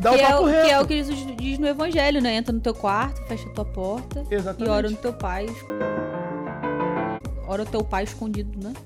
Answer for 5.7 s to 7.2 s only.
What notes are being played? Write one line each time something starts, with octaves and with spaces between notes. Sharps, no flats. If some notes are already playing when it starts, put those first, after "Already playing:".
Already playing: G#2 C5
G#1 C5
G#1
F3
D3
D2
D2 B4
F3 B4
A2 A4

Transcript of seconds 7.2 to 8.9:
ora o teu pai escondido, né?